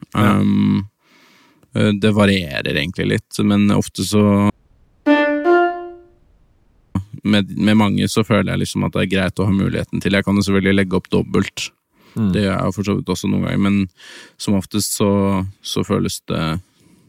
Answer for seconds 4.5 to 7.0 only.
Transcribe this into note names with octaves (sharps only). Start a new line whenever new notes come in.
D4
F4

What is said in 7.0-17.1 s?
med, med mange så føler jeg liksom at det er greit å ha muligheten til. Jeg kan jo selvfølgelig legge opp dobbelt. Det gjør jeg for så vidt også noen ganger, men som oftest så, så føles det